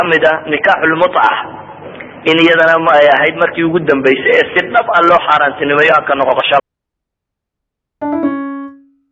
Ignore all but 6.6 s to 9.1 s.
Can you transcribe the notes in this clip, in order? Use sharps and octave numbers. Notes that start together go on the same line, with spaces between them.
D4
E4
C#4